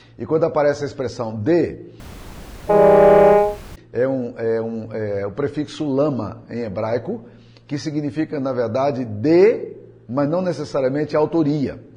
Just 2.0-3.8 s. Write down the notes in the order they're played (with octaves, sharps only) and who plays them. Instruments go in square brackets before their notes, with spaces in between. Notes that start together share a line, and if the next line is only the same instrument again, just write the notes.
[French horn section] E3 G3 D5 [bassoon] G#3